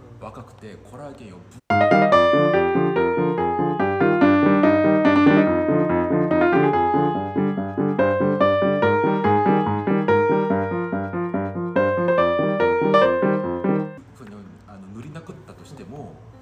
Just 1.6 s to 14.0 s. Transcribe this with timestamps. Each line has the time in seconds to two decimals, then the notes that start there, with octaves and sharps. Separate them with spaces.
1.70 G#2 F5
1.81 D#5
1.91 D#3 G3 F5
2.02 D#5
2.12 F2 D5
2.33 D3 F3
2.53 F2 G4
2.75 D3 F3
2.96 F2 A#4
3.17 D3 F3
3.38 F2 G#4
3.59 D3 F3
3.80 G2 G4
4.00 D#3 G3 F4
4.21 G2 D4
4.43 D#3 G3
4.63 G2 D#4
4.84 D#3 G3
5.05 G2 D4
5.16 D4
5.26 D#3 G3 D4
5.37 D#4
5.47 F2
5.68 D3 F3
5.89 F2
6.10 D3 F3
6.31 F2 D#4
6.41 F4
6.52 D3 F3 G4
6.63 G#4
6.73 F2 G#4
6.94 D3 F3
7.15 G2
7.36 D3 G3
7.57 G2
7.78 D3 G3
7.99 G2 C5
8.20 D3 G3
8.40 G2 D5
8.62 D3 G3
8.82 G#2 A#4
9.04 D#3 G3
9.24 G#2 G#4
9.46 D#3 G3
9.66 G#2
9.87 D#3 G3
10.08 G#2 A#4
10.29 D#3 G3
10.50 G2
10.71 F3
10.92 G2
11.13 F3
11.34 G2
11.55 F3
11.76 G2 C5
11.97 F3
12.08 C5
12.18 F2 D5
12.39 D#3 G3
12.59 F2 A#4
12.81 D#3 G3
12.94 D5
13.02 F2 C5
13.22 D#3 G3
13.44 F2
13.64 D#3 G3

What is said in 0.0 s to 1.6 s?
若くてコラーゲンをぶ